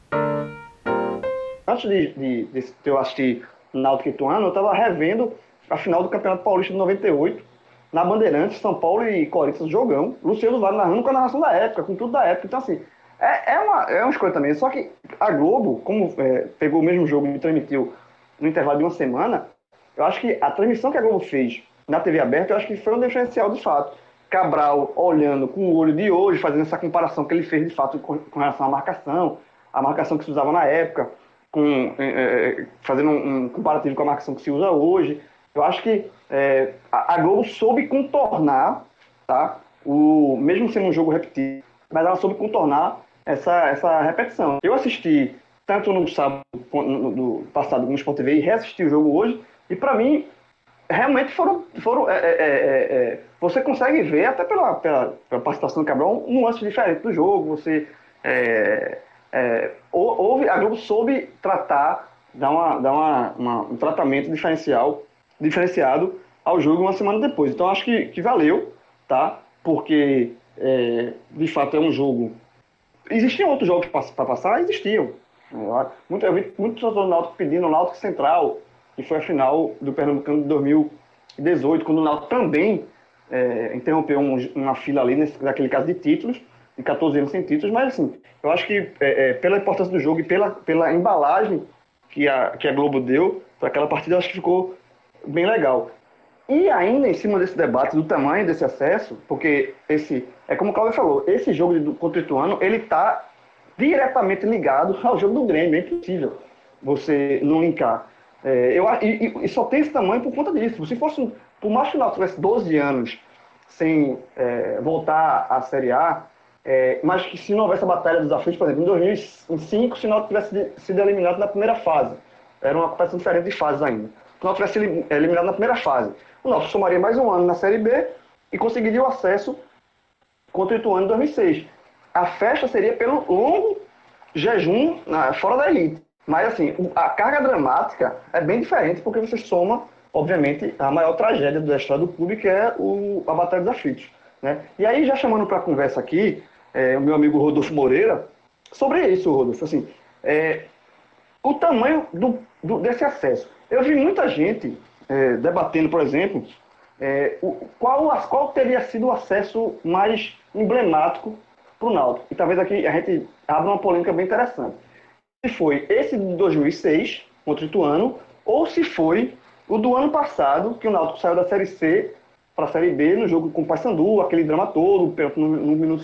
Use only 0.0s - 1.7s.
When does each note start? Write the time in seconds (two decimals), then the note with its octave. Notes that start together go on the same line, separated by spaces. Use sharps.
0.12 D3 A3 D4 A#4
0.86 A#2 G3 C4 A#4
1.23 C5